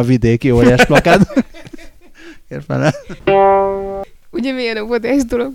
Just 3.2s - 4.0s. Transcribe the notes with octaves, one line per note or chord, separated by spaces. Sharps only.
G3